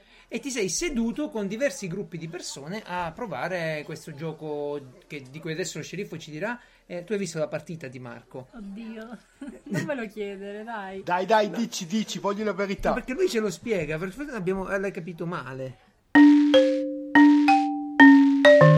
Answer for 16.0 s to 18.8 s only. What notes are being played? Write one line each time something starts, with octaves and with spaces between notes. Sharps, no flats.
D4
C5
D4
G5
C#4
D5
D#3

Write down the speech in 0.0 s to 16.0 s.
e ti sei seduto con diversi gruppi di persone a provare questo gioco che- di cui adesso lo sceriffo ci dirà. Eh, tu hai visto la partita di Marco? Oddio, non me lo chiedere, dai. Dai, dai, dici, dici, voglio la verità. Perché lui ce lo spiega, abbiamo, eh, l'hai capito male.